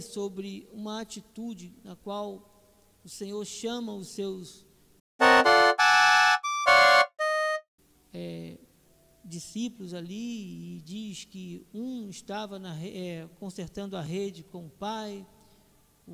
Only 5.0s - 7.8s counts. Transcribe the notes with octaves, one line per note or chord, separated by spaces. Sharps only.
C4 A#4 C#5 D#5 F#5 A5
F4 A4 D5 F#5 C6
F#5 G#5 A5 D6 E6
D6
C#5 D5 F5 F#5 C6 C#6
D#5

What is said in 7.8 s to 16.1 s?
é, discípulos ali e diz que um estava na, é, consertando a rede com o pai, o